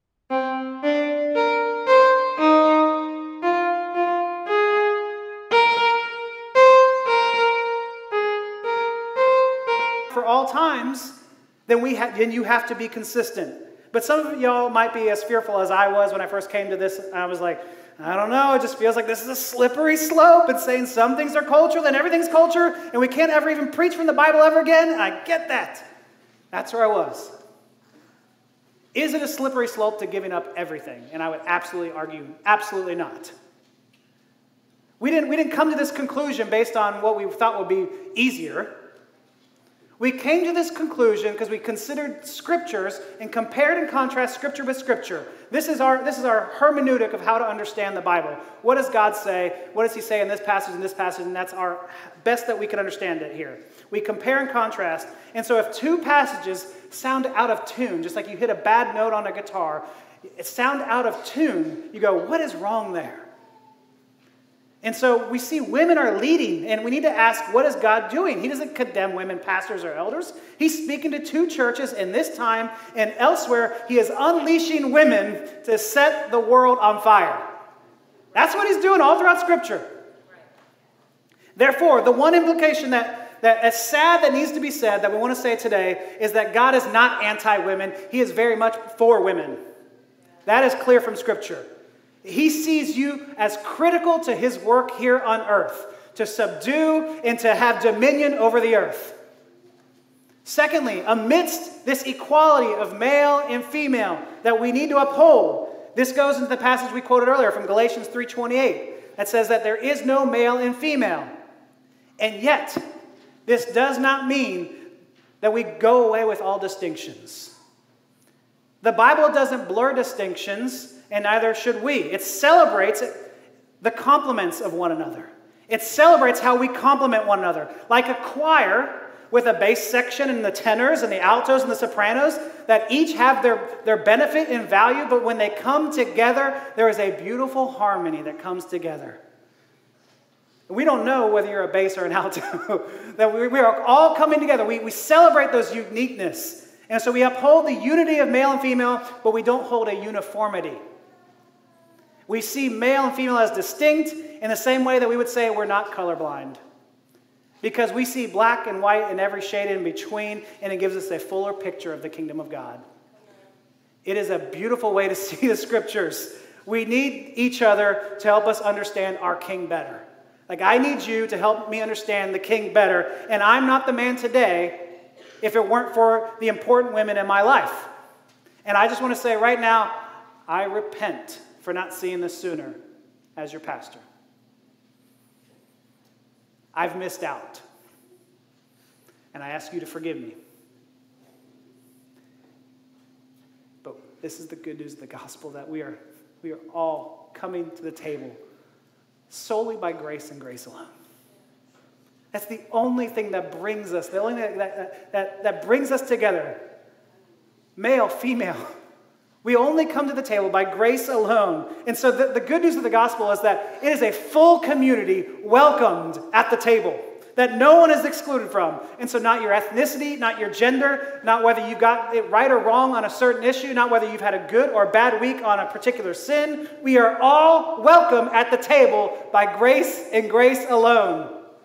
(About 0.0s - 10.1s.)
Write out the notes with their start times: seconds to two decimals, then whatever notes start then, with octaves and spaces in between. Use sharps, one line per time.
0.31 C4
0.84 D4
1.36 A#4
1.88 C5
2.39 D#4
3.43 F4
3.95 F4
4.48 G#4
5.51 A#4
6.55 C5
7.07 A#4
8.12 G#4
8.65 A#4
9.17 C5
9.67 A#4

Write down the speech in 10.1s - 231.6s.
for all times. Then we ha- then you have to be consistent. But some of y'all might be as fearful as I was when I first came to this. I was like, I don't know, it just feels like this is a slippery slope. It's saying some things are culture, then everything's culture, and we can't ever even preach from the Bible ever again. I get that. That's where I was. Is it a slippery slope to giving up everything? And I would absolutely argue, absolutely not. We didn't, we didn't come to this conclusion based on what we thought would be easier. We came to this conclusion because we considered scriptures and compared and contrast scripture with scripture. This is, our, this is our hermeneutic of how to understand the Bible. What does God say? What does He say in this passage and this passage? And that's our best that we can understand it here. We compare and contrast. And so if two passages sound out of tune, just like you hit a bad note on a guitar, it sound out of tune, you go, what is wrong there? And so we see women are leading, and we need to ask, what is God doing? He doesn't condemn women, pastors, or elders. He's speaking to two churches in this time and elsewhere. He is unleashing women to set the world on fire. That's what he's doing all throughout Scripture. Therefore, the one implication that, that as sad that needs to be said, that we want to say today, is that God is not anti women, He is very much for women. That is clear from Scripture. He sees you as critical to his work here on earth, to subdue and to have dominion over the earth. Secondly, amidst this equality of male and female that we need to uphold, this goes into the passage we quoted earlier from Galatians 3:28 that says that there is no male and female. And yet, this does not mean that we go away with all distinctions. The Bible doesn't blur distinctions and neither should we. It celebrates the complements of one another. It celebrates how we complement one another. Like a choir with a bass section and the tenors and the altos and the sopranos that each have their, their benefit and value, but when they come together, there is a beautiful harmony that comes together. We don't know whether you're a bass or an alto, that we, we, are all coming together. We, we celebrate those uniqueness. And so we uphold the unity of male and female, but we don't hold a uniformity. We see male and female as distinct in the same way that we would say we're not colorblind. Because we see black and white and every shade in between, and it gives us a fuller picture of the kingdom of God. It is a beautiful way to see the scriptures. We need each other to help us understand our king better. Like, I need you to help me understand the king better, and I'm not the man today if it weren't for the important women in my life. And I just want to say right now, I repent for not seeing this sooner as your pastor. I've missed out. And I ask you to forgive me. But this is the good news of the gospel that we are, we are all coming to the table solely by grace and grace alone. That's the only thing that brings us, the only thing that, that, that, that brings us together. Male, female. We only come to the table by grace alone. And so the, the good news of the gospel is that it is a full community welcomed at the table that no one is excluded from. And so, not your ethnicity, not your gender, not whether you got it right or wrong on a certain issue, not whether you've had a good or bad week on a particular sin. We are all welcome at the table by grace and grace alone.